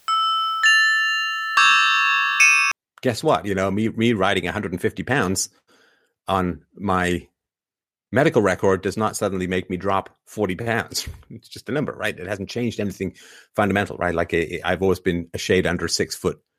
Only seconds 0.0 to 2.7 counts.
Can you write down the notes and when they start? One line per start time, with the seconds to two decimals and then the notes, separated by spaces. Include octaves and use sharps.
0.08 E6
0.63 A6 F7
1.57 C#6 D6 E6 G6 G#6
2.40 C#7 D#7 E7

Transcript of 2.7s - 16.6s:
guess what? You know, me me riding 150 pounds on my medical record does not suddenly make me drop 40 pounds. It's just a number, right? It hasn't changed anything fundamental, right? Like I've always been a shade under six foot